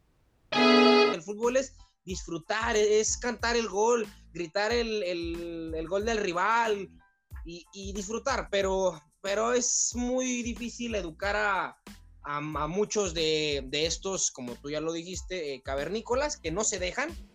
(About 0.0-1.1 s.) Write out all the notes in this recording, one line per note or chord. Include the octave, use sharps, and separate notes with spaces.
D3 B3 G#4 E5 G#5